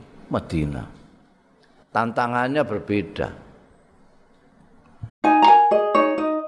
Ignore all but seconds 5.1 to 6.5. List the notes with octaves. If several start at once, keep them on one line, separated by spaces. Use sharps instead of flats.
D#4 G#5
A#5
A#4 G#5
G#4 D#5
D#4 C#5
D#4 D#5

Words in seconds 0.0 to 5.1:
Madinah. Tantangannya berbeda.